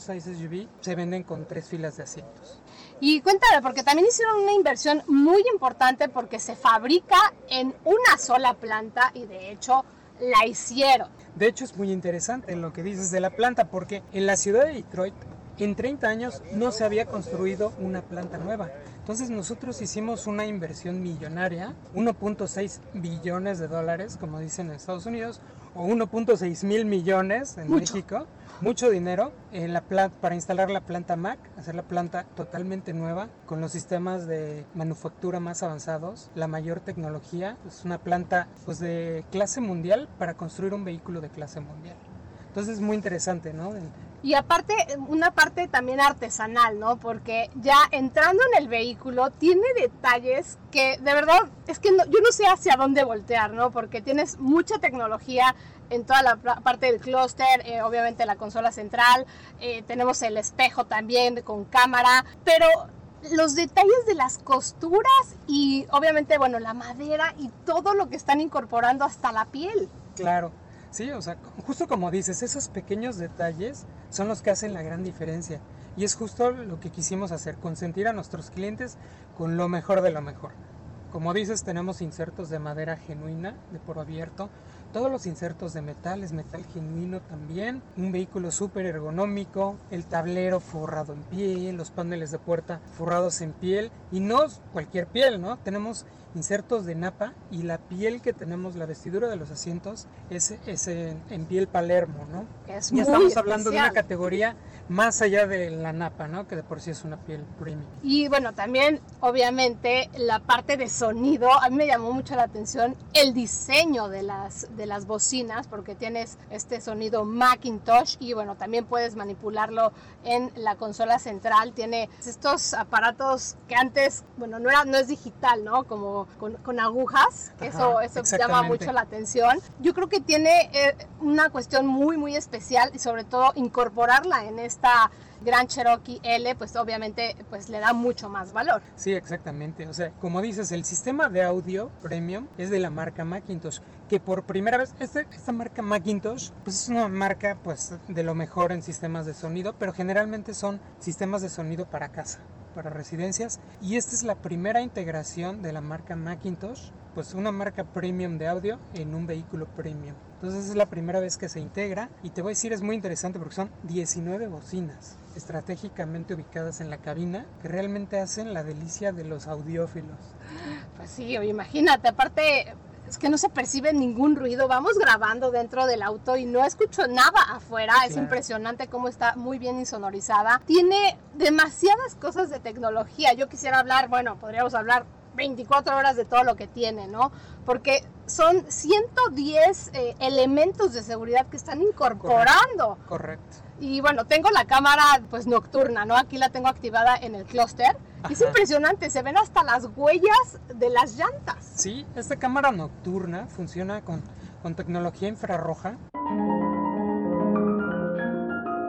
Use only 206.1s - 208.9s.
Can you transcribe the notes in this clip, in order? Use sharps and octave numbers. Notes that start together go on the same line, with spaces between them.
D4 B5
G#3 A#5
G#5
F3 A#5
D4 B5
D4 B5
A#5
G#3 G#5
D4 A#5
F3
B5
G#3
G#3 D6
G#3 D#6
F6
F3 F#6
F3
A#3 G#6
F4
F4 F6
F4 D#6